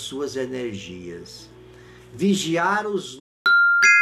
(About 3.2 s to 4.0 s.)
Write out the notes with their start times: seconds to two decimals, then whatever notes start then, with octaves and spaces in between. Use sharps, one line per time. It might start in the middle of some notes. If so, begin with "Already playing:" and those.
3.46 F6
3.83 G#6 C7 D#7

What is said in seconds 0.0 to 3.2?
suas energias. Vigiar os